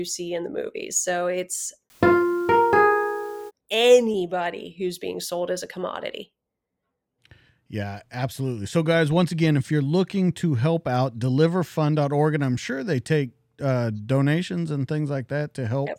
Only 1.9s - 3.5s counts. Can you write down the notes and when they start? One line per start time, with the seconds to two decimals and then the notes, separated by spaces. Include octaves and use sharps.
2.03 F4
2.49 A#4
2.73 G#4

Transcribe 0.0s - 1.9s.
see in the movies. So it's